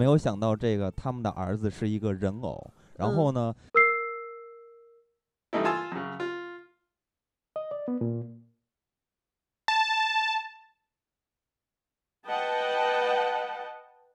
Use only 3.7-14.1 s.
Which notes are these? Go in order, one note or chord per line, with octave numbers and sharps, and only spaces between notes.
A#4 E6 C7
G2 E3 A3 D#4 E4
F4 G#5 A5 C6 E6
F#2 C#3
F4
D#5
D5
B3
A#2
A5
B4 D#5 F#5 G5 A5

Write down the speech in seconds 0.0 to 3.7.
没有想到这个他们的儿子是一个人偶，然嗯后呢，